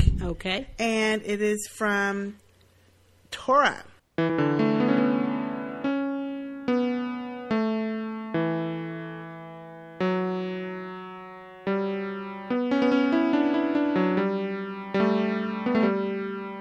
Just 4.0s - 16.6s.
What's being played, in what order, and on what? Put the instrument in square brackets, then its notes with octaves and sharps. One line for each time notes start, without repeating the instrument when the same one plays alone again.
[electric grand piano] E3
E3
D3
A3
B3
C#4
B3
C#4
B3
A3
E3
F#3
G3
B3
C#4
B3
C#4
E4
D4
E4
D4
F#3
G3
G3
A3
B3
A3
G3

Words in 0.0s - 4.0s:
Okay. And it is from Tora.